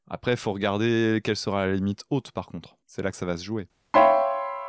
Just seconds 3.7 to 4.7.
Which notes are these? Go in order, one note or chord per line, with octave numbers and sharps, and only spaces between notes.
C#5 E5 F5 G5 B5 C6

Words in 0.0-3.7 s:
Après, faut regarder quelle sera la limite haute, par contre. C'est là que ça va se jouer.